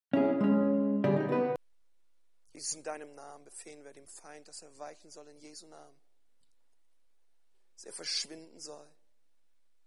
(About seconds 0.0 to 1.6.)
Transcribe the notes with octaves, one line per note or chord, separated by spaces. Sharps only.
C#4 E4 G#4
G#3 C#4
D3 G3 G4 G#4 D5
D#4 G4
B3 B4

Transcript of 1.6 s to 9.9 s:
Jesus, in deinem Namen befehlen wir dem Feind, dass er weichen soll in Jesu Namen. Dass er verschwinden soll.